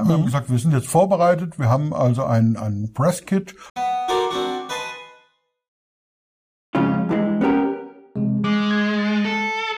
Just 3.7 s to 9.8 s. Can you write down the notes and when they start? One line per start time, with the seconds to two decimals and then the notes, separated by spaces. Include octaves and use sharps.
3.76 B3
4.08 F#4 A4 A#4 C5 D5
4.31 C4 D4 F#4
4.69 B4 D#5 G#5 A5 C6
6.75 F2 G#2 C#3 C#4 F4
7.09 G2 E3 G#3
7.41 B3 C#4 G4 A#4
8.16 C3 E3 G#3
8.44 G#3 D6
8.71 G#6
8.99 A6
9.25 A4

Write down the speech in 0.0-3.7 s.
Wir mhm. haben gesagt, wir sind jetzt vorbereitet, wir haben also ein, ein Presskit,